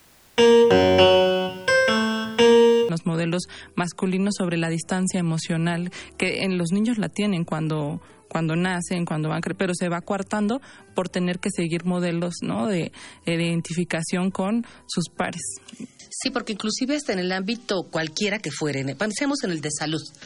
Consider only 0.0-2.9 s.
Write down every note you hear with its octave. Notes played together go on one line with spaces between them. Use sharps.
A#3
F#2
F#3
C5
A3
A#3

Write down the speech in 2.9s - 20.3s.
los modelos masculinos sobre la distancia emocional que en los niños la tienen cuando cuando nacen, cuando van, pero se va coartando por tener que seguir modelos, ¿no? De, de identificación con sus pares. Sí, porque inclusive está en el ámbito cualquiera que fuere, pensemos en el de salud,